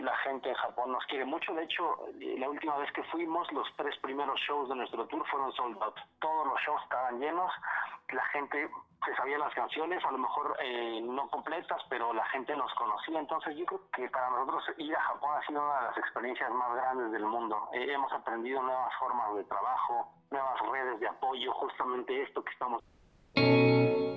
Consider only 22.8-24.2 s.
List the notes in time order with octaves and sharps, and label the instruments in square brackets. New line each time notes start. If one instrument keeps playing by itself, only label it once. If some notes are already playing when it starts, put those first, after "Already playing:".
[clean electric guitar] B2 C#4 [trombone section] F#3 D#4 A4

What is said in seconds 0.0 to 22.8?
La gente en Japón nos quiere mucho. De hecho, la última vez que fuimos, los tres primeros shows de nuestro tour fueron sold out. Todos los shows estaban llenos. La gente se sabía las canciones, a lo mejor eh, no completas, pero la gente nos conocía. Entonces yo creo que para nosotros ir a Japón ha sido una de las experiencias más grandes del mundo. Eh, hemos aprendido nuevas formas de trabajo, nuevas redes de apoyo, justamente esto que estamos